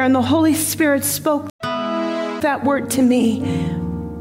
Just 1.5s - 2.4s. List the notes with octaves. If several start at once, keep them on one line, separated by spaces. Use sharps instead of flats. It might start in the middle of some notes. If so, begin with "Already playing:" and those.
G#3 B3 E4 E5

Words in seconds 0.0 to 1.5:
and the Holy Spirit spoke